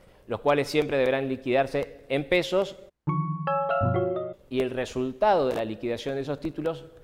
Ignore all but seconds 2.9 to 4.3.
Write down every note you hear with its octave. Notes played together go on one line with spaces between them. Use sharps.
D3 D#3 F3 C#6
C#5 G#5 E6
C#5 E5 F5 E6 F6
G2 B2 F3
F4 F#4 C#5
D#5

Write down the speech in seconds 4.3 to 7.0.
y el resultado de la liquidación de esos títulos